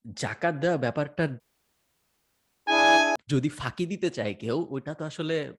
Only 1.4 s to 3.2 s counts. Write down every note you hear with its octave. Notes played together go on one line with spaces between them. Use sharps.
D4 E4 G#4 G#5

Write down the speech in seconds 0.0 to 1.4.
জাকাত দেওয়া ব্যাপারটা